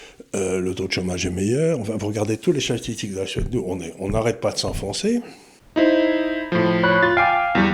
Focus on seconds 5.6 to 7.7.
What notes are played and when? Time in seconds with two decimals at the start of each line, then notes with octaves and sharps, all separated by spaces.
5.76 D#4 E4 C5
6.52 A2 F3
6.83 C#5 B5 F#6
7.03 F4 A6
7.17 F5 G5 G#5 D6
7.55 E2 G3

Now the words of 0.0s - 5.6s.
Euh, le taux de chômage est meilleur. Vous regardez tous les statistiques de la Suède. Nous, on n'arrête pas de s'enfoncer.